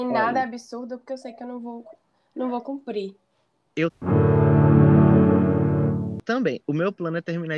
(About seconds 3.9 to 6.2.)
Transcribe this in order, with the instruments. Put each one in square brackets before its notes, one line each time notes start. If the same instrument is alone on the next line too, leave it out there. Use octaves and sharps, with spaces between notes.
[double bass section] F#2 A2 D3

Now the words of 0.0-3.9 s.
nada olha, absurdo porque eu sei que eu não vou, não vou cumprir. eu